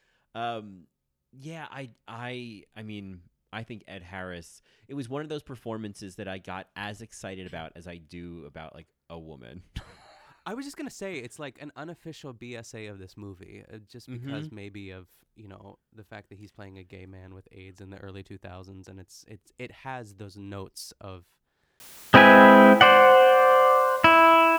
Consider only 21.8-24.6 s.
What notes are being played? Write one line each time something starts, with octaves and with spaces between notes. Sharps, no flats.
G#3 C4 E4 B4 G#5
C5 D5 F#5
E4